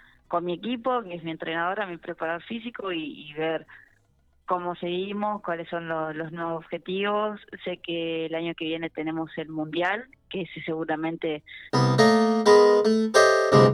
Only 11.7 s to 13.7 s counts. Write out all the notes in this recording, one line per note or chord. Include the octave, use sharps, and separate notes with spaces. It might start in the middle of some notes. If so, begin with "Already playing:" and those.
C2 B3
A3 A#3 C#5 D#5
G#3 B3 A#4 B4
A3
G4 A4 C5 C#5 D#5 E5
D2 G2 C3 E3 G#3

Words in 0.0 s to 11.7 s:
con mi equipo, que es mi entrenadora, mi preparador físico, y, y ver cómo seguimos, cuáles son los, los nuevos objetivos. Sé que el año que viene tenemos el Mundial, que ese seguramente